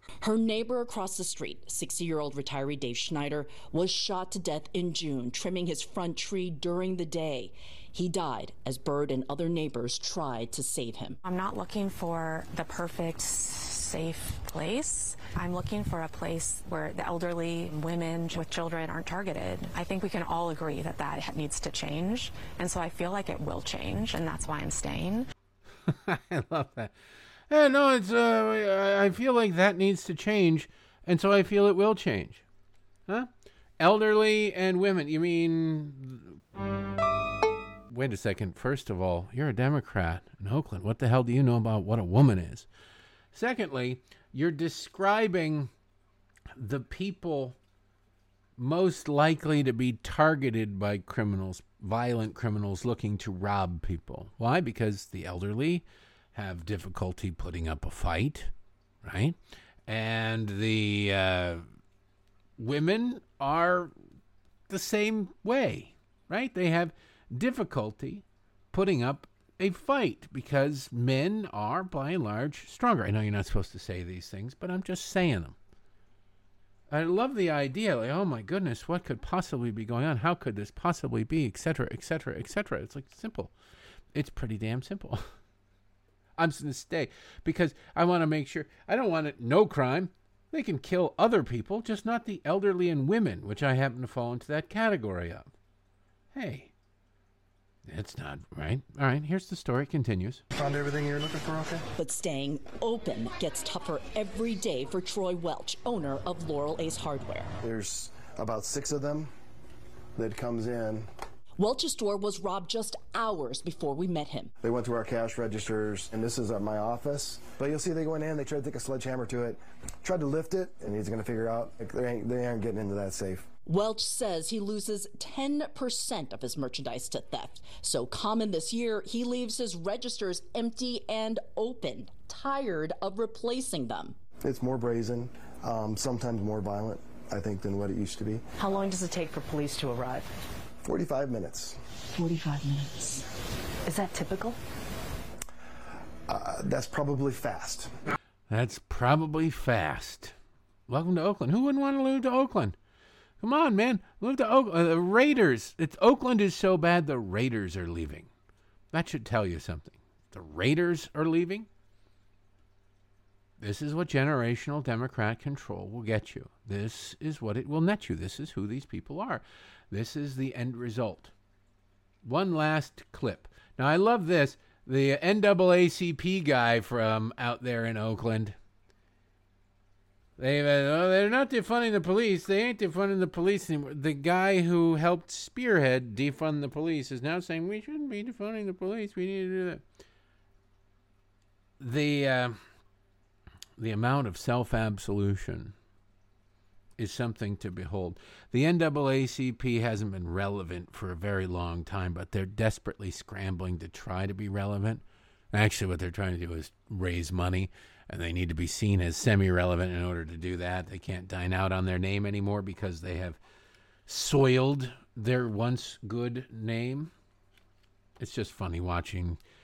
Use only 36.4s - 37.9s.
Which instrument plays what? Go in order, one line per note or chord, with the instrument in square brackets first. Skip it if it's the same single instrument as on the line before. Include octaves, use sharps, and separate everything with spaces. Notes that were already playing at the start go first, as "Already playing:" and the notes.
[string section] G#1 G2 G3
[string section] G#1 D#6 [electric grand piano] E5 D6
[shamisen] A4